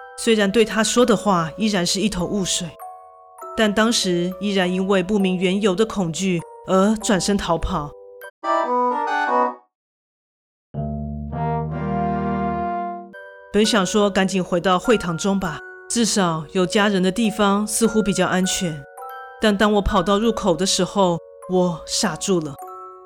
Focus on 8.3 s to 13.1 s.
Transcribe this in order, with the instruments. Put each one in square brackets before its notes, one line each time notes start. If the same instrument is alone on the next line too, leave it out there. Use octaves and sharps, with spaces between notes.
[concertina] D#4 E4 G4 D5 B5
B3
D4 A#4
D4 G#4 F#5 G5 D#6 F#6
B3 C#4 D#4 F#4
[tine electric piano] D2
[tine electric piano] D#2 [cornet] A#3
[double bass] G3 A#3 [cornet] F4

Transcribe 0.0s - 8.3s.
虽然对他说的话依然是一头雾水，但当时依然因为不明缘由的恐惧而转身逃跑。